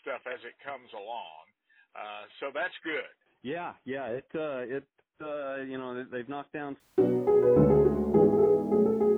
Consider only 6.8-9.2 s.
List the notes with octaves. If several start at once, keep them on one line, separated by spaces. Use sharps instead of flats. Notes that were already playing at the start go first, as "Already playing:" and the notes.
B2 F#3 B3 D4 F#4
G#4
B4
D2 D3 G#3 C#4 A4
G#4
F#4
G#2 E3 B3 D4 G#4
F#4
G#4
A4
G#4
B2 F#3 A3 C#4 G#4
A4
G#4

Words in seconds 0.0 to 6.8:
stuff as it comes along. Uh, so that's good. Yeah, yeah. It uh, it uh, you know they've knocked down